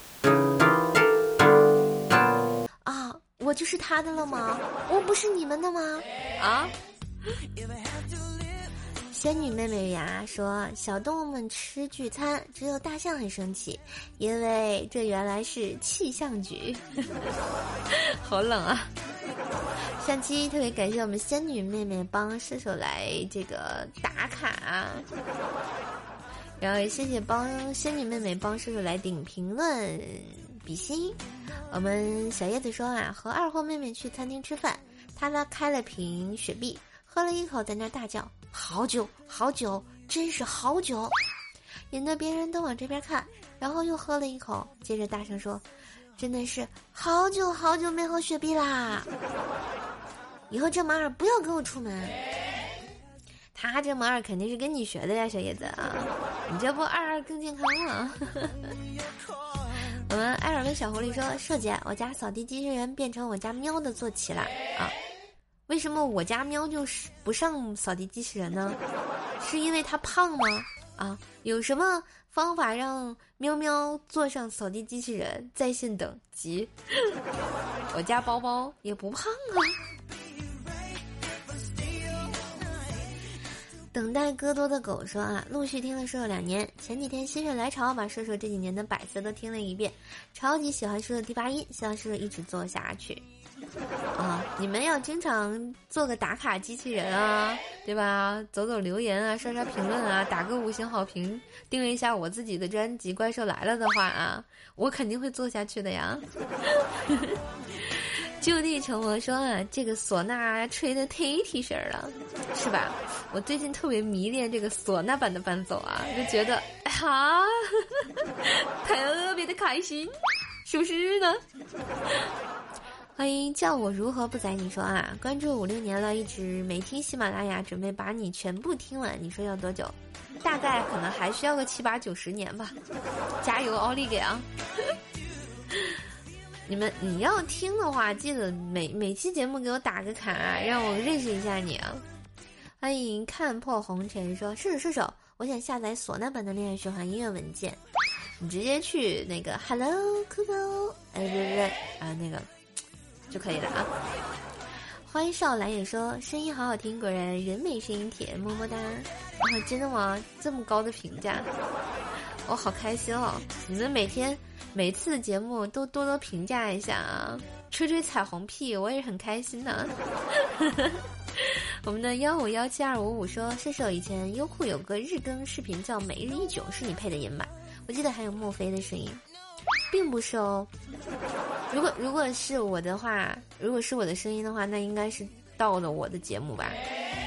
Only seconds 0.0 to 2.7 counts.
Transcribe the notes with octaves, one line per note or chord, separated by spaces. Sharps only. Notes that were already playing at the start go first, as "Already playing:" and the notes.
C#3 E3 D#4
E3 D#4 F4 G4 A#4
G4 A4 A#4 F5
D3 G3 B3 D4 E4 F4
A#2 F#3 B3 F4 G5 A5